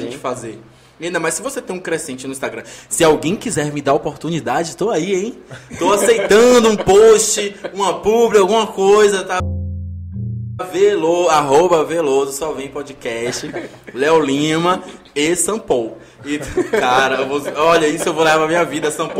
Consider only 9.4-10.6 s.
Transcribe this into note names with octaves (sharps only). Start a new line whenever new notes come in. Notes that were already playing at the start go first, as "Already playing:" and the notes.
Already playing: F2 D3 G3 C5
A#2 G3